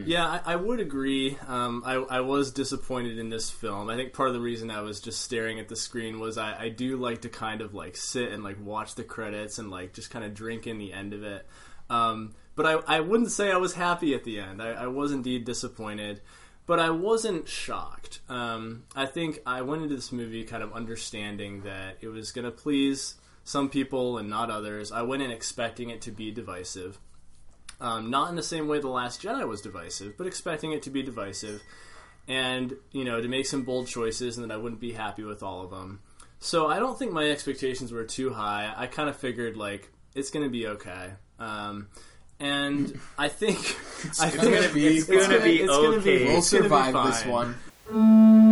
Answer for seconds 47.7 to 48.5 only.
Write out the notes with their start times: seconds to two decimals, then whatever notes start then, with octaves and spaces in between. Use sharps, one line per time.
47.89 A3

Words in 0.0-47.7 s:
Yeah, I, I would agree. Um, I, I was disappointed in this film. I think part of the reason I was just staring at the screen was I, I do like to kind of like sit and like watch the credits and like just kind of drink in the end of it. Um, but I, I wouldn't say I was happy at the end. I, I was indeed disappointed, but I wasn't shocked. Um, I think I went into this movie kind of understanding that it was going to please some people and not others. I went in expecting it to be divisive. Um, not in the same way The Last Jedi was divisive, but expecting it to be divisive, and you know to make some bold choices, and that I wouldn't be happy with all of them. So I don't think my expectations were too high. I kind of figured like it's going to be okay, um, and I think I think gonna be- it's gonna be it's gonna okay. We'll it's be survive this one.